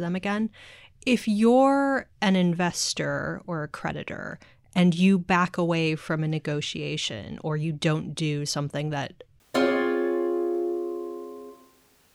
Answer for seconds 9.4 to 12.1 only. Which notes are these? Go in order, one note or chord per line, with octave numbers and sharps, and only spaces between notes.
C4 F4 G#4 C#5 D5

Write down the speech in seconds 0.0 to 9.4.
them again. If you're an investor or a creditor and you back away from a negotiation or you don't do something that